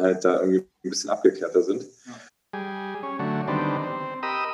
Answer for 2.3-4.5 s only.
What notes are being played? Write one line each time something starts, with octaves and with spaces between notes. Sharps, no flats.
G3 G#4
C#4
D3 F#3 A3
D3 D#3 G3 B3 C4 D4
C4
G4 A#4 D#5 B5 D#6 E6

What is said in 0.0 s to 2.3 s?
halt da irgendwie ein bisschen abgekehrter sind. Ja.